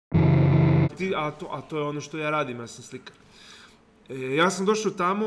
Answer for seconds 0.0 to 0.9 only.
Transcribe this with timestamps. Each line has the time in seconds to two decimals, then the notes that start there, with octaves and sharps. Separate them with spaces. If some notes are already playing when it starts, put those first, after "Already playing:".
0.14 F#2 C#3 E3
0.51 E3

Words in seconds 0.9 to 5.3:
ti, da. a, to, a to je ono što ja radim, ja sam slikar. E, ja sam došao tamo